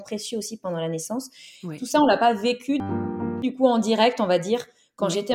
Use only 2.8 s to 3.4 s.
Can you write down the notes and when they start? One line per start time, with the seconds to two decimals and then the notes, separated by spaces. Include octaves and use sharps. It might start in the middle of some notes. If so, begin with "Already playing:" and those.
Already playing: G2 G5
2.89 F3 A#3
3.04 G2
3.20 F3 A#3